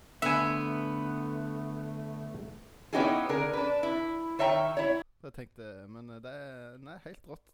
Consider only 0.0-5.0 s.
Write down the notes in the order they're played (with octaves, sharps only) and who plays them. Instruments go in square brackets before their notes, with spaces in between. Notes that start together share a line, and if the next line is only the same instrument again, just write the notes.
[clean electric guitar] D3 [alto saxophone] A3 [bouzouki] B3 [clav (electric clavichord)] E5 G#5
[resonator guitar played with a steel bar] B3 C#4 D#4 E4 G4 G#4
D3 G#4 A#4
D4 B4
E4
D#3 C#5 E5 G5 A#5
E4 C#5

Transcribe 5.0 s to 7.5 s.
Jeg tenkte, Men det er nei, helt rått.